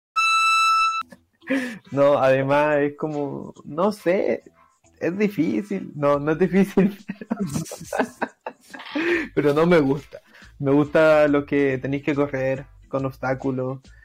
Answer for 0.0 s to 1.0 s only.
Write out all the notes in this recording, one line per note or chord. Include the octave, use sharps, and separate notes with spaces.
E6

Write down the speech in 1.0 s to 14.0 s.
no, además es como, no sé, es difícil. No, no es difícil. Pero no me gusta. Me gusta lo que tenéis que correr con obstáculos.